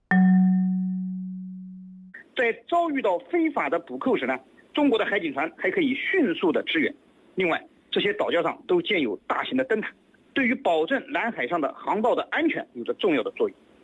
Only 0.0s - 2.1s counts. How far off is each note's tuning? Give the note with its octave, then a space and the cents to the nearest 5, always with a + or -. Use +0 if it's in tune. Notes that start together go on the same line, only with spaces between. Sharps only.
F#3 +5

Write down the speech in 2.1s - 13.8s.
在遭遇到非法的捕扣时呢，中国的海警船还可以迅速的支援。另外，这些岛礁上都建有大型的灯塔，对于保证南海上的航道的安全有着重要的作用。